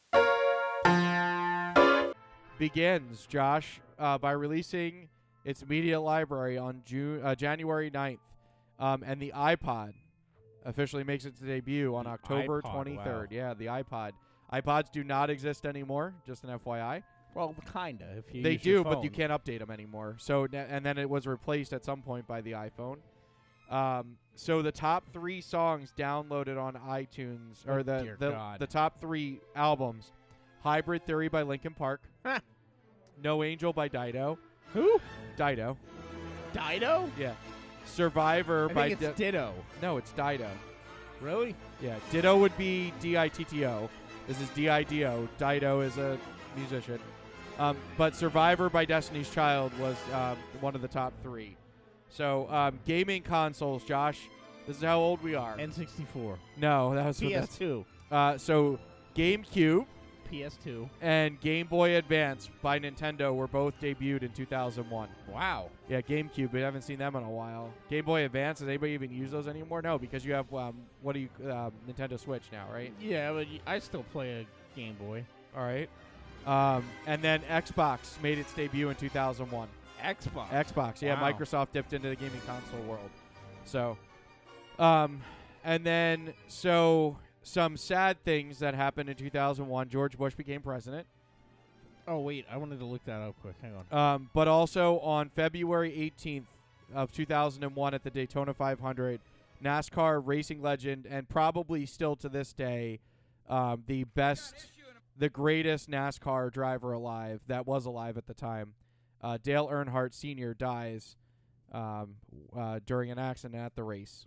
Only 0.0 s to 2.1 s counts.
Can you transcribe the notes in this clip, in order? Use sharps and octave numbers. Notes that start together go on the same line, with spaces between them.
A#4 C#5 F5
F3
C#4 F4 G#4 B4 C#5 D5